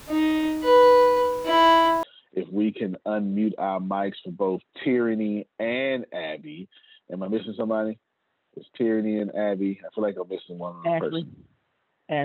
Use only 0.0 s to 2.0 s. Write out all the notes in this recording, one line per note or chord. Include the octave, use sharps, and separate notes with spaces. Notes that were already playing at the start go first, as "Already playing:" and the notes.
D#4
B4
E4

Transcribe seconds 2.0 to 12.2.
If we can unmute our mics for both Tyranny and Abby. Am I missing somebody? It's Tyranny and Abby. I feel like I'm missing one other Ashley. person. Ashley.